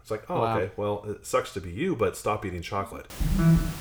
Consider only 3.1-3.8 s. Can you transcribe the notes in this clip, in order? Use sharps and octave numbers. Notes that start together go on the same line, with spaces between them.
D3
G3
E3
D3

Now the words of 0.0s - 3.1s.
It's like, oh, Wow. okay, well, it sucks to be you, but stop eating chocolate.